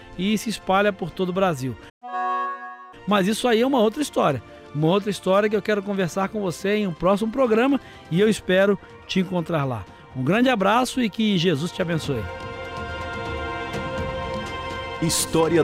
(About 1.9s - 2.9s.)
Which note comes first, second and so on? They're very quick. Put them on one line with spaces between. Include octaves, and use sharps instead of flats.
B3 C#5 F#4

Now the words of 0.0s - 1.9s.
e se espalha por todo o Brasil.